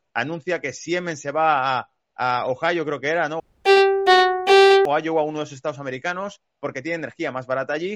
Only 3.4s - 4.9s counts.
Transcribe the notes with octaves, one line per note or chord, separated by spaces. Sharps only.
G4
F#4
G4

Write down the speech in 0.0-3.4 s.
anuncia que Siemens se va a, Ohio, creo que era, ¿no?